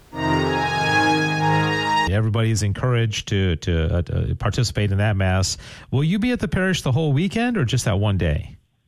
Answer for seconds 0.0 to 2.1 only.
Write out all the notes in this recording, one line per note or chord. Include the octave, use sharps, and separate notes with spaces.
F2 C3 D#3 A#5
G#5
G#2 D#3
G#2 D#3 A#5
A#5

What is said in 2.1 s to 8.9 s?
everybody is encouraged to to uh, participate in that mass. Will you be at the parish the whole weekend, or just that one day?